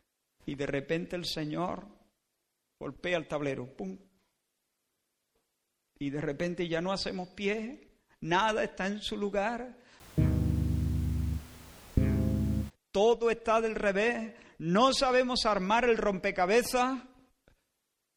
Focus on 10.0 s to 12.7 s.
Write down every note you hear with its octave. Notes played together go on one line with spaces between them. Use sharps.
D2 G2 B2 D#3
D2 G#2 C3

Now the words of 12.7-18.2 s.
todo está del revés, no sabemos armar el rompecabezas,